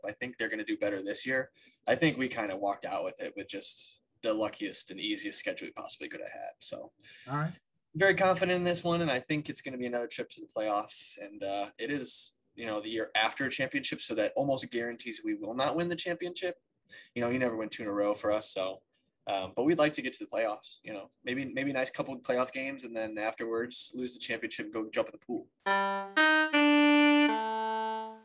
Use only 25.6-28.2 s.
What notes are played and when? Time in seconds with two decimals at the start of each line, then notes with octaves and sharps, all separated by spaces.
25.66 G3
26.16 D#4
26.54 D4
27.28 A3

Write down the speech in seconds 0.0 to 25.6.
I think they're going to do better this year. I think we kind of walked out with it with just the luckiest and easiest schedule we possibly could have had. So, all right. Very confident in this one, and I think it's going to be another trip to the playoffs. And uh, it is, you know, the year after a championship, so that almost guarantees we will not win the championship. You know, you never win two in a row for us, so um, but we'd like to get to the playoffs. You know, maybe maybe a nice couple playoff games, and then afterwards lose the championship and go jump in the pool.